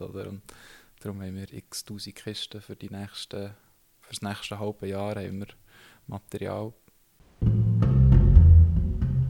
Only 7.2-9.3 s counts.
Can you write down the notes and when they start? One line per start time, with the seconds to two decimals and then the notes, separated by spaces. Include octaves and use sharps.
7.42 A2 F3
7.82 C2
8.12 F#1 C#3
8.35 E2
8.76 F#1
9.02 C3